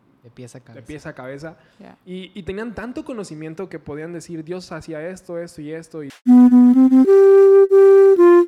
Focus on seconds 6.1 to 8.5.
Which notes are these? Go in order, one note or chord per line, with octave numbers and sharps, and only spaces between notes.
B3
B3
C4
C4
G4
G4
F4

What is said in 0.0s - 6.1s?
De pies a cabeza. de pies a cabeza. Y, y tenían tanto conocimiento que podían decir, Dios hacía esto, esto y esto, y